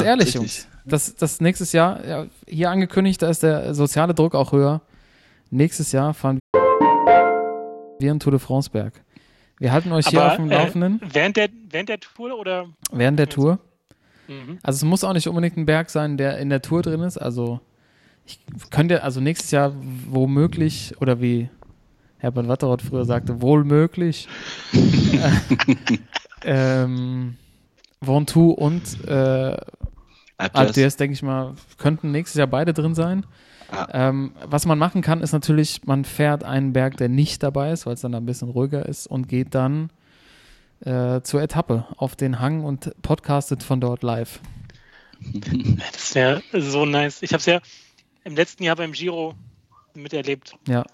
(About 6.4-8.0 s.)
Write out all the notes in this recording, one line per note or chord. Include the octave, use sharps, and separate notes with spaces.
A4 C5 C6
D4 A#5
A4 C5 F5